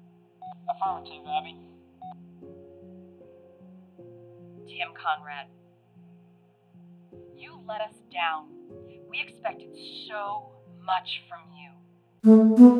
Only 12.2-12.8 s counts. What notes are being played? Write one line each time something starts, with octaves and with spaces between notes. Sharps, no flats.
A3
B3